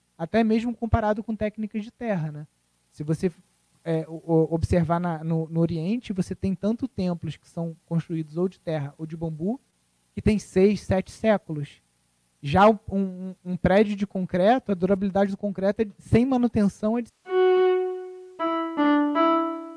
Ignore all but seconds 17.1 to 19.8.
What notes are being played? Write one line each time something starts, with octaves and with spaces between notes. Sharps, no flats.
F#4
E4
D4
E4